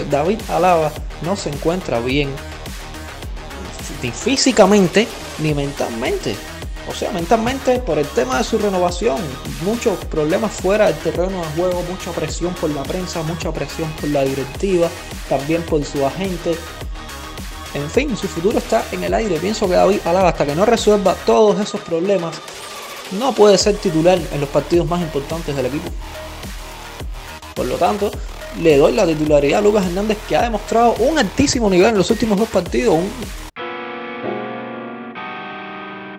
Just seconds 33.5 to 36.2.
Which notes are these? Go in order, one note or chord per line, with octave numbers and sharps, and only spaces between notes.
A#3 B3 C#4 F4 B4 E6
B2 G#3 F4 C5 F#5
G3 D#4 F#4 A5 D#6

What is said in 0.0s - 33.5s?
David Alaba no se encuentra bien ni físicamente ni mentalmente. O sea, mentalmente por el tema de su renovación, muchos problemas fuera del terreno de juego, mucha presión por la prensa, mucha presión por la directiva, también por su agente. En fin, su futuro está en el aire. Pienso que David Alaba, hasta que no resuelva todos esos problemas, no puede ser titular en los partidos más importantes del equipo. Por lo tanto, le doy la titularidad a Lucas Hernández, que ha demostrado un altísimo nivel en los últimos dos partidos, un